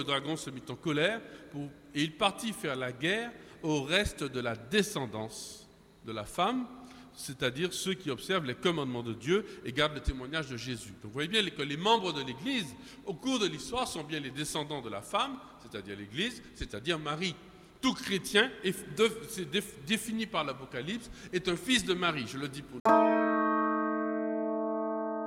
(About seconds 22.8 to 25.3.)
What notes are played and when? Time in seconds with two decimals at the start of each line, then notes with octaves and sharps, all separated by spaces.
22.85 A3 D#4